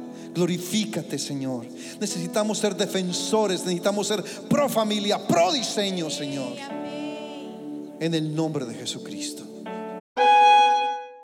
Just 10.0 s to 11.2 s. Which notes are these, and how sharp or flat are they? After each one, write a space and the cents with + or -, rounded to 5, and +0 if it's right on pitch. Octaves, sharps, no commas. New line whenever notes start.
B4 +15 G#5 +0